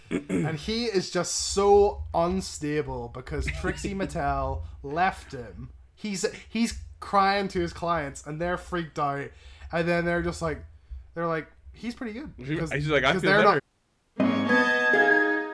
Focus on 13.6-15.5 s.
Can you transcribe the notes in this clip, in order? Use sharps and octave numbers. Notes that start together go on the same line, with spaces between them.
G#2 A#3 C4 C#5 D#5
B3 D#5 A5 G#6
D#4 G#4 F5